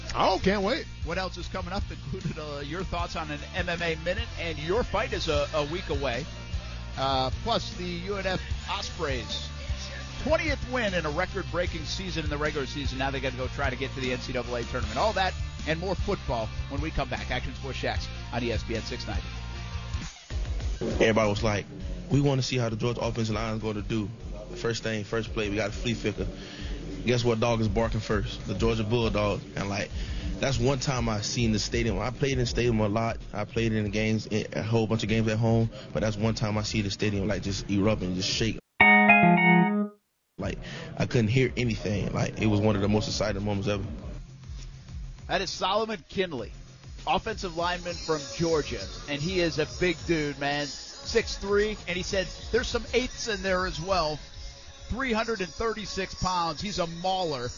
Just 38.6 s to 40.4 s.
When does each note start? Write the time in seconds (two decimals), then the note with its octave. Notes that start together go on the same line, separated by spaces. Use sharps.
38.81 G#3 F#5 A#5
39.09 F5 G#5
39.23 F3
39.37 F#5 A#5